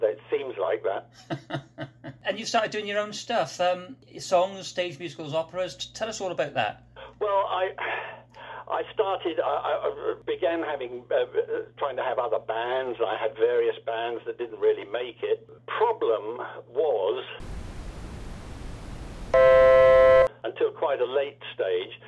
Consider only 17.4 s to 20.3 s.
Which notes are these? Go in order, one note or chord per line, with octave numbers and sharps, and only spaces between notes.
C5 E5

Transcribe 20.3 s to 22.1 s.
until quite a late stage,